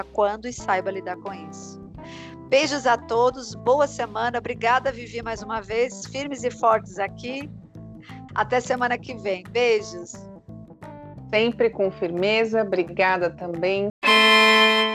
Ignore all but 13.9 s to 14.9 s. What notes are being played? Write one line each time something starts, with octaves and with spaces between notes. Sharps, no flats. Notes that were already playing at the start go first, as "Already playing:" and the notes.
A3 C6